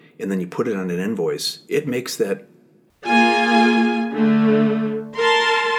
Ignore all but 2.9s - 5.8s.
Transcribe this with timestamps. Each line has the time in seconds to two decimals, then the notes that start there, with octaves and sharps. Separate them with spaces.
3.07 A#3 F4 G#4 G#5
4.12 D3 A3
5.18 A#4 A5 C6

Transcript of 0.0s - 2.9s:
and then you put it on an invoice, it makes that